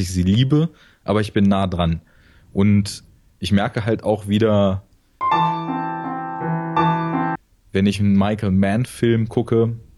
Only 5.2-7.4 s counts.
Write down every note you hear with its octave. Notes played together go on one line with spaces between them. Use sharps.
C6
E3 A5 D6
C4
C4
E3
E3 A5 D6
C4